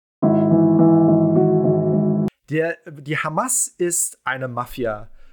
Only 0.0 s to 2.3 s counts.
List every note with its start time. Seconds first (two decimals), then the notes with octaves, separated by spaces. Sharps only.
0.22 G#1 E4
0.51 E3
0.79 E3
1.08 G#1
1.35 G#1 F#4
1.64 G#1
1.93 G#1